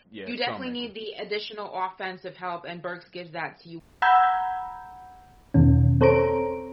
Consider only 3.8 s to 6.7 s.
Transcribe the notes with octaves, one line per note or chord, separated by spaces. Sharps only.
F#5 A#5 B5 E6 G6 G#6
E2 B2 D#3 C#4
C4 A4 C5 C#5 A#5 D7